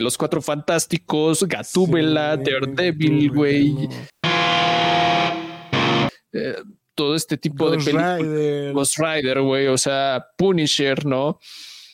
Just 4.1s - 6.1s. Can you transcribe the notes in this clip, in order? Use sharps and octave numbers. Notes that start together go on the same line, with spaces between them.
E3 F4
C#2 A#2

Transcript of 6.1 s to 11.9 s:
Eh, todo este tipo de películas. Ghost Rider, güey. O sea, Punisher, ¿no?